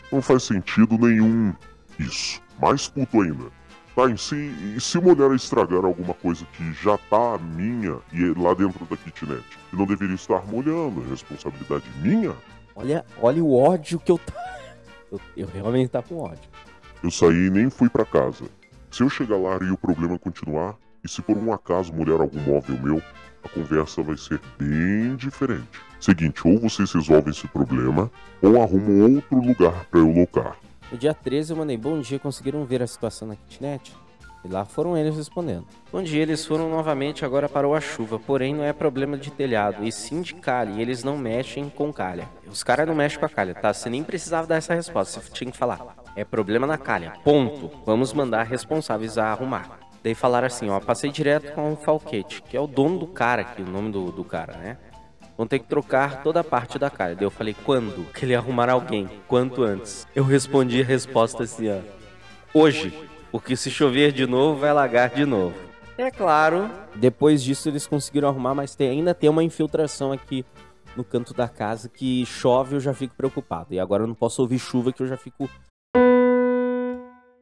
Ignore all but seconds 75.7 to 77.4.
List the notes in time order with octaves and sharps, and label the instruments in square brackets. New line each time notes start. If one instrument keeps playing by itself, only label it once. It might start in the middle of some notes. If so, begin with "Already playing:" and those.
[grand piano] B3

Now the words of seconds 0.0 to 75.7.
Não faz sentido nenhum isso. Mais puto ainda. Tá, e se, e se uma mulher estragar alguma coisa que já tá minha e é lá dentro da kitnet? E não deveria estar molhando, é responsabilidade minha? Olha, olha o ódio que eu tá. Eu, eu realmente tá com ódio. Eu saí e nem fui pra casa. Se eu chegar lá e o problema continuar, e se por um acaso molhar algum móvel meu, a conversa vai ser bem diferente. Seguinte, ou vocês resolvem esse problema, ou arrumam outro lugar pra eu locar. No dia 13 eu mandei bom dia, conseguiram ver a situação na kitnet? E lá foram eles respondendo. Bom dia, eles foram novamente, agora parou a chuva, porém não é problema de telhado, e sim de calha, e eles não mexem com calha. Os caras não mexem com a calha, tá? Você nem precisava dar essa resposta, você tinha que falar. É problema na calha, ponto. Vamos mandar responsáveis a arrumar. Daí falaram assim, ó, passei direto com o Falquete, que é o dono do cara aqui, o nome do, do cara, né? Vão ter que trocar toda a parte da calha. Daí eu falei, quando? Que ele arrumar alguém. Quanto antes? Eu respondi a resposta assim, ó. Hoje. Porque se chover de novo, vai alagar de novo. É claro. Depois disso eles conseguiram arrumar, mas tem, ainda tem uma infiltração aqui no canto da casa que chove eu já fico preocupado. E agora eu não posso ouvir chuva que eu já fico,